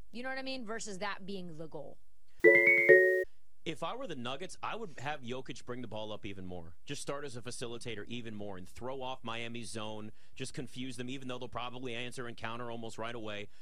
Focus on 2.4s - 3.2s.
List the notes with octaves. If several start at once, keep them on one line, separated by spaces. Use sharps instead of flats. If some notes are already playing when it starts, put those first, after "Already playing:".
F4 A4 C#5 B6
C7
C#7
C7
F#4 A4 C#5 A#6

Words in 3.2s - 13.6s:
If I were the Nuggets, I would have Jokic bring the ball up even more. Just start as a facilitator even more and throw off Miami's zone. Just confuse them, even though they'll probably answer and counter almost right away.